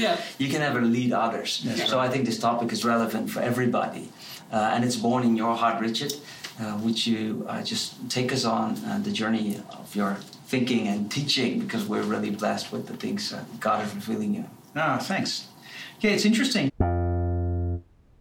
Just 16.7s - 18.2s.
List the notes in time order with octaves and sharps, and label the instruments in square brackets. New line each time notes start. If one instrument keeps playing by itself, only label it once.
[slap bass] F2